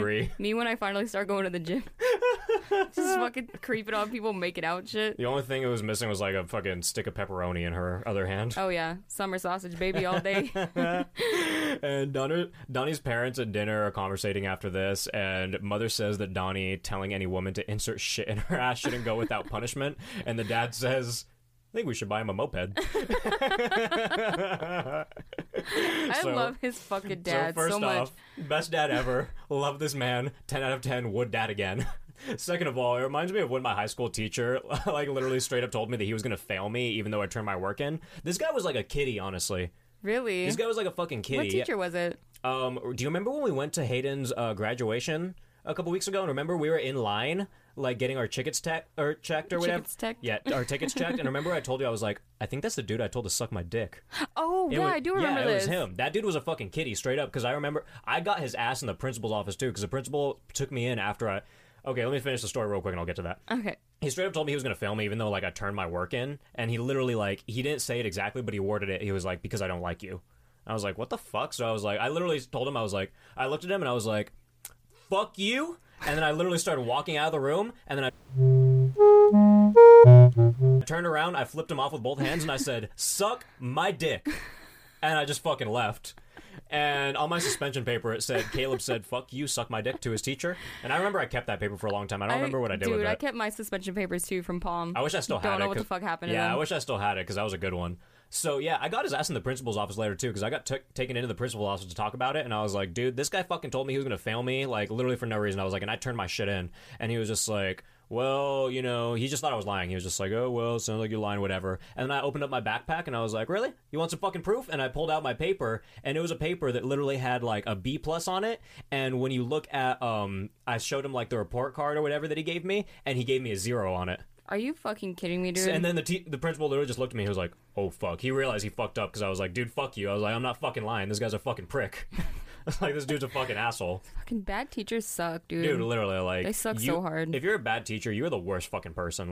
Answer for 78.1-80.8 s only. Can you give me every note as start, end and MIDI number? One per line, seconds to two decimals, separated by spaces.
78.30 78.86 48
78.98 79.27 68
79.32 79.68 56
79.76 80.03 70
80.04 80.25 47
80.36 80.48 46
80.56 80.78 48